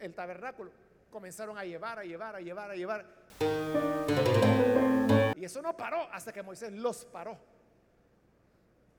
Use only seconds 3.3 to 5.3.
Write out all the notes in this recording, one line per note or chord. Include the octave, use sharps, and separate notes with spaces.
D#3
D4 D5
D3
C3
B2
A#2
A2 C4 C5
B3 B4
C4 C5
A2 C#4 C#5